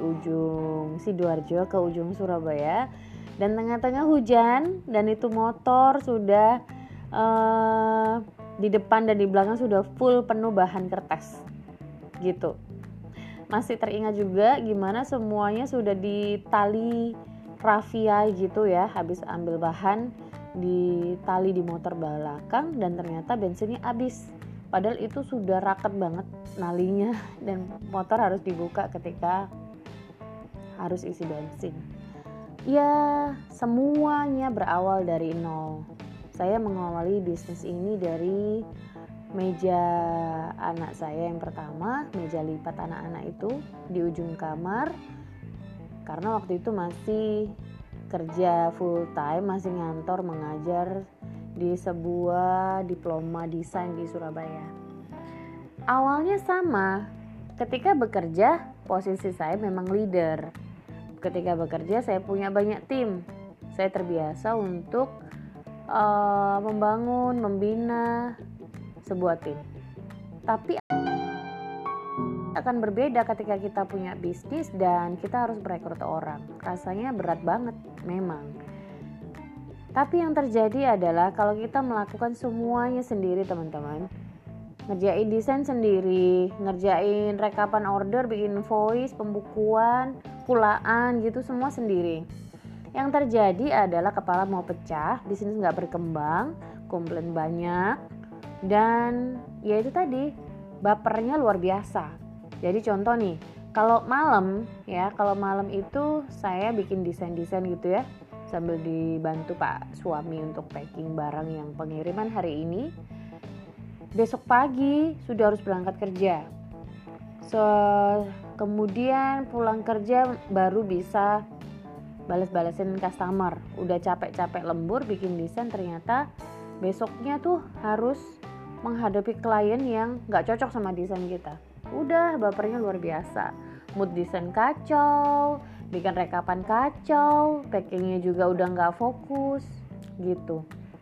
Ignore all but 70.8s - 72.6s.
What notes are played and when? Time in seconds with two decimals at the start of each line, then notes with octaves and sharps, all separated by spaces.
70.90 F#2 C#3 F3 F#5
71.06 G5
71.86 C#6
72.17 E2 B2 F#3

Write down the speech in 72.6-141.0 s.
akan berbeda ketika kita punya bisnis dan kita harus merekrut orang. Rasanya berat banget, memang tapi yang terjadi adalah kalau kita melakukan semuanya sendiri teman-teman ngerjain desain sendiri, ngerjain rekapan order, bikin voice, pembukuan, pulaan gitu semua sendiri. Yang terjadi adalah kepala mau pecah, bisnis nggak berkembang, komplain banyak, dan ya itu tadi bapernya luar biasa. Jadi contoh nih, kalau malam ya, kalau malam itu saya bikin desain-desain gitu ya, sambil dibantu Pak suami untuk packing barang yang pengiriman hari ini. Besok pagi sudah harus berangkat kerja. So, kemudian pulang kerja baru bisa balas-balasin customer. Udah capek-capek lembur bikin desain ternyata besoknya tuh harus menghadapi klien yang nggak cocok sama desain kita. Udah bapernya luar biasa. Mood desain kacau, bikin rekapan kacau packingnya juga udah nggak fokus gitu